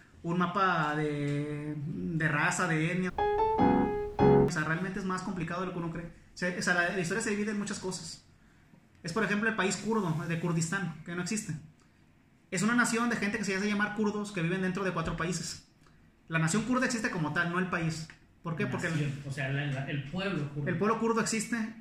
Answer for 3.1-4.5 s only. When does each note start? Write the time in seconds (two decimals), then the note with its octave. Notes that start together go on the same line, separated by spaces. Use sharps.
3.18 G#4 G#5
3.38 A4 A5
3.58 C#2 C#3 F#3 B3 G#4 G#5
4.19 C#2 C#3 F#3 B3 G#4 G#5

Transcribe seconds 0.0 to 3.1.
un mapa de, de raza, de etnia.